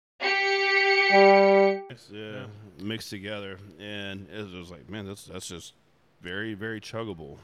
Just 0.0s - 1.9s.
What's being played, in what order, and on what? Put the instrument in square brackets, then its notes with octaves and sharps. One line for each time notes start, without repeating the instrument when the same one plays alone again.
[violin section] G4 C#7
[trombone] G3